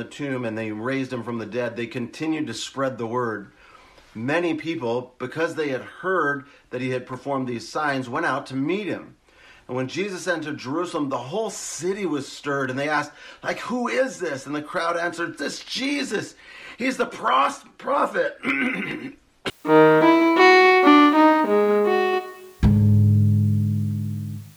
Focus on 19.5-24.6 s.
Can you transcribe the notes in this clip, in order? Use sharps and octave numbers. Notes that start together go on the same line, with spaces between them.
D#3
E4
F#4
D4
D#4
G#3
F#4
G#2 D3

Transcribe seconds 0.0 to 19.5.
tomb and they raised him from the dead, they continued to spread the word. Many people, because they had heard that he had performed these signs, went out to meet him. And when Jesus entered Jerusalem, the whole city was stirred, and they asked, like, who is this? And the crowd answered, this Jesus. He's the pros- prophet.